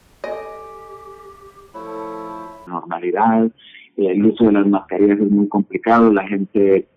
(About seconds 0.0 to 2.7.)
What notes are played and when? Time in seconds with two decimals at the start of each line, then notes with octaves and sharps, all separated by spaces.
0.24 G4 A4 D#5 G#5 D7
1.74 F3 A3 E4 A4 C#5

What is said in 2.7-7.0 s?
normalidad, el uso de las mascarillas es muy complicado, la gente